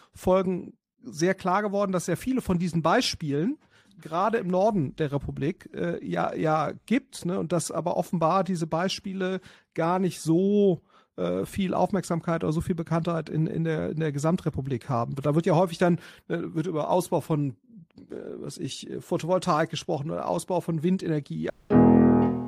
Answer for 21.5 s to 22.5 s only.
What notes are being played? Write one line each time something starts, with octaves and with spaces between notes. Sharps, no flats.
E1 E2 G#3